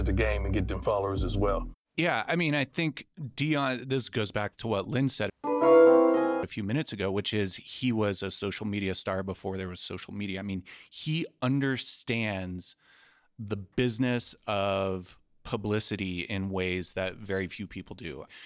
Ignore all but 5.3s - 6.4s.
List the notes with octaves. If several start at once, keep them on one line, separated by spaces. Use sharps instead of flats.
D4 B4
E4 A#4 C#5 F5
C4
D#5 G#5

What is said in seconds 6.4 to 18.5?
a few minutes ago, which is he was a social media star before there was social media. I mean, he understands the business of publicity in ways that very few people do.